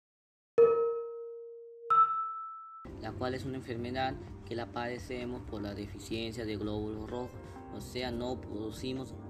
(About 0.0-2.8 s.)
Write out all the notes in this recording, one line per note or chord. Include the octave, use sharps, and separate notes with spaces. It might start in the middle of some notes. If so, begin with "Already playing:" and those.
A#4
E6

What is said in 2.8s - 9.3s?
la cual es una enfermedad que la padecemos por la deficiencia de glóbulos rojos. O sea, no producimos